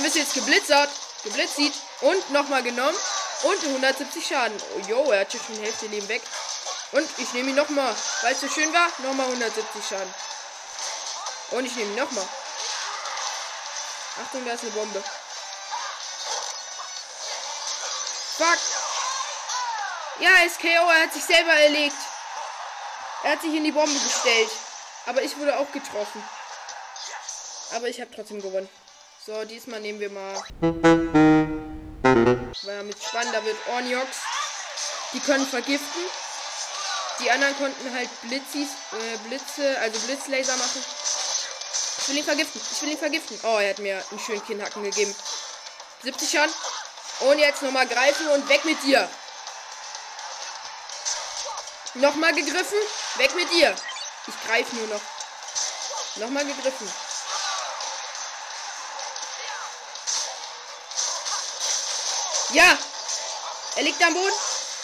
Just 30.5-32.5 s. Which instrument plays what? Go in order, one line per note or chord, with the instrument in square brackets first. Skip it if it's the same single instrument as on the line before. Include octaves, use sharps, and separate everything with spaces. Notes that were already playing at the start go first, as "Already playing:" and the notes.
[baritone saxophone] E3
E3
D#3
C3
A#2
B2